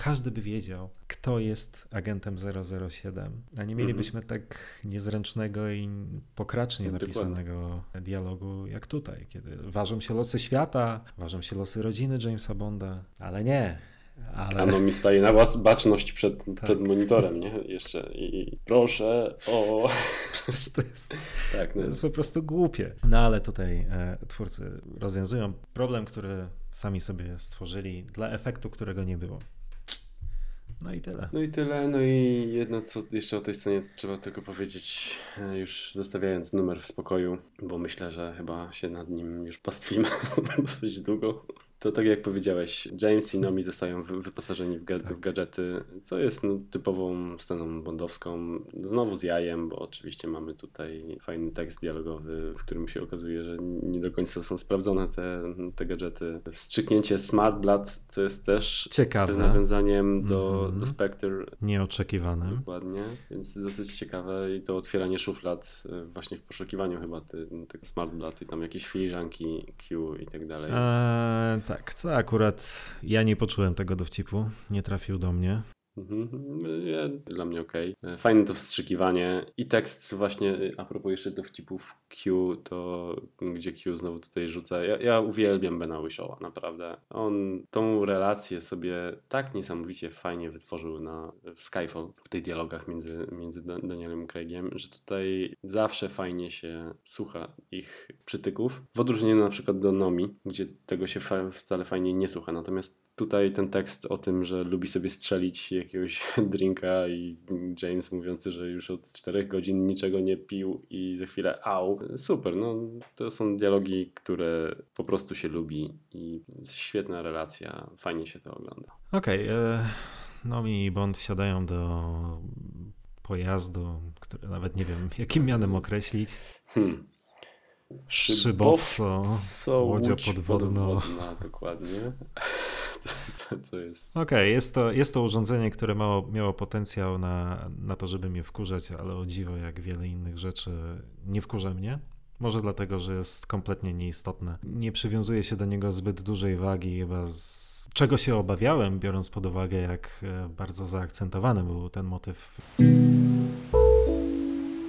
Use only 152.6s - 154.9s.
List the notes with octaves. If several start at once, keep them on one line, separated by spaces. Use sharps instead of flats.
B2 D#3 G3 B3
B1 A4 B4
C#4 E4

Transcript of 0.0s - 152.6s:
każdy by wiedział, kto jest agentem 007. A nie mielibyśmy tak niezręcznego i pokracznie Dokładnie. napisanego dialogu jak tutaj, kiedy ważą się losy świata, ważą się losy rodziny Jamesa Bonda, ale nie. Ale... A no mi staje na ba- baczność przed, Tak. przed monitorem, nie? Jeszcze i proszę o... Przecież to jest, Tak, to no. jest po prostu głupie. No ale tutaj e, twórcy rozwiązują problem, który sami sobie stworzyli dla efektu, którego nie było. No i tyle. No i tyle. No i jedno, co jeszcze o tej scenie trzeba tylko powiedzieć, e, już zostawiając numer w spokoju, bo myślę, że chyba się nad nim już pastwimy dosyć długo. To tak jak powiedziałeś, James i Nomi zostają wy- wyposażeni w, ga- w gadżety, co jest no, typową sceną bondowską. Znowu z jajem, bo oczywiście mamy tutaj fajny tekst dialogowy, w którym się okazuje, że nie do końca są sprawdzone te, te gadżety. Wstrzyknięcie Smart Blood, co jest też Ciekawe. nawiązaniem do, Mhm. do Spectre Nieoczekiwanym. Dokładnie, więc dosyć ciekawe i to otwieranie szuflad y, właśnie w poszukiwaniu chyba tego Smart Blood i tam jakieś filiżanki Q i tak dalej. Eee, tak, co akurat ja nie poczułem tego dowcipu, nie trafił do mnie. Mhm, dla mnie okej. E, Fajne to wstrzykiwanie i tekst właśnie, y, a propos jeszcze dowcipów Q, to gdzie Q znowu tutaj rzuca. Ja, ja uwielbiam Bena Wishowa, naprawdę. On tą relację sobie tak niesamowicie fajnie wytworzył na, w Skyfall, w tych dialogach między, między Da- Danielem Craigiem, że tutaj zawsze fajnie się słucha ich przytyków. W odróżnieniu na przykład do Nomi, gdzie tego się fa- wcale fajnie nie słucha. Natomiast tutaj ten tekst o tym, że lubi sobie strzelić jakiegoś drinka i James mówiący, że już od 4 godzin niczego nie pił i za chwilę au. Super, no to są dialogi, które po prostu się lubi i świetna relacja, fajnie się to ogląda. Okej, e, Nomi i Bond wsiadają do pojazdu, który nawet nie wiem jakim mianem określić. Hmm. Szybowco, łodzio łódź podwodno. podwodna, dokładnie. Co, co, co jest... Okej, jest, to, jest to urządzenie, które mało, miało potencjał na, na to, żeby mnie wkurzać, ale o dziwo, jak wiele innych rzeczy, nie wkurza mnie. Może dlatego, że jest kompletnie nieistotne. Nie przywiązuje się do niego zbyt dużej wagi, chyba z czego się obawiałem, biorąc pod uwagę, jak e, bardzo zaakcentowany był ten motyw